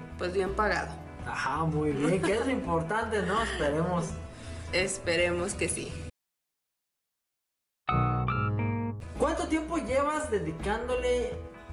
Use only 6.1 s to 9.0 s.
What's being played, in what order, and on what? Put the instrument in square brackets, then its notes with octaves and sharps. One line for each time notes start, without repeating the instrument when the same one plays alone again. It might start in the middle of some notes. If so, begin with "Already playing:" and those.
[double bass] B1 D#3 [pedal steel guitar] F#5 D#6 E6
[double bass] G#2 [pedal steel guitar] D6 E6 F6
[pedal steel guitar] A#3